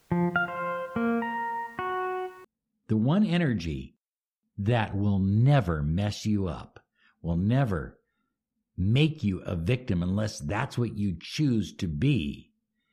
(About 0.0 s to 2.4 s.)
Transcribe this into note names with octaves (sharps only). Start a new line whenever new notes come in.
F3
F5
C5
A#3
A#5
F#4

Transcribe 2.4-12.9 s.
the one energy that will never mess you up, will never make you a victim unless that's what you choose to be,